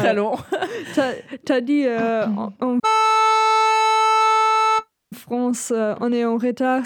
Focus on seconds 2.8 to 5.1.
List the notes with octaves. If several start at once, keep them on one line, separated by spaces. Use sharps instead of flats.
A4 E6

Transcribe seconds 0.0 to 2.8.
très long. T'as as dit euh, en, en